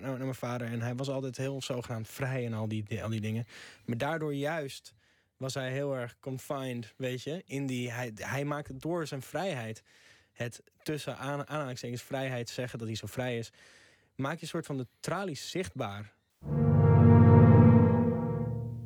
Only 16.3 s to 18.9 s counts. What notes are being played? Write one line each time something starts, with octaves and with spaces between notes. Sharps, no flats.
D2 G2 A#2 E3 A#3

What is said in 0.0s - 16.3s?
naar mijn vader en hij was altijd heel zogenaamd vrij en al die, al die dingen. Maar daardoor juist was hij heel erg confined, weet je. In die, hij, hij maakte door zijn vrijheid, het tussen aan, aanhalingstekens vrijheid zeggen dat hij zo vrij is, maak je een soort van de tralies zichtbaar